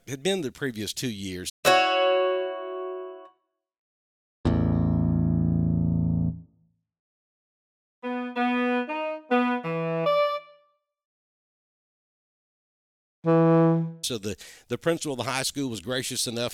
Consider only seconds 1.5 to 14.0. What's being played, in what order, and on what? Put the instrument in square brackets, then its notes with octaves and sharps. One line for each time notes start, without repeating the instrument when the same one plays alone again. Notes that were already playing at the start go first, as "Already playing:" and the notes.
[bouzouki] E4 F#4 C#5
[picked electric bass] A1 E2
[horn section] B3
B3
D#4
B3
E3
D5
[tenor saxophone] E3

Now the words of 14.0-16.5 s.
So the, the principal of the high school was gracious enough.